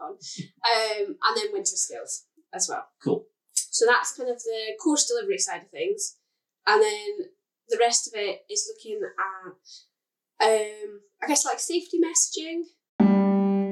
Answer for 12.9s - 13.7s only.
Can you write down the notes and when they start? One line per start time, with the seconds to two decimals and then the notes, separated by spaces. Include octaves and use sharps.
13.00 G3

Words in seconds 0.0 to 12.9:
on. Um, and then winter skills as well. Cool. So that's kind of the course delivery side of things. And then the rest of it is looking at, um, I guess, like safety messaging.